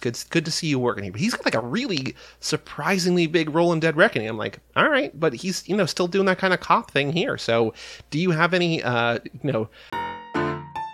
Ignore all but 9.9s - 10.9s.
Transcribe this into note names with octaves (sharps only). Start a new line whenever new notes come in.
F1 A#5
F2 D3 F3 A3
A5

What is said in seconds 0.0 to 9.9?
Good good to see you working here. But he's got like a really surprisingly big role in Dead Reckoning. I'm like, all right, but he's, you know, still doing that kind of cop thing here. So, do you have any uh, you know,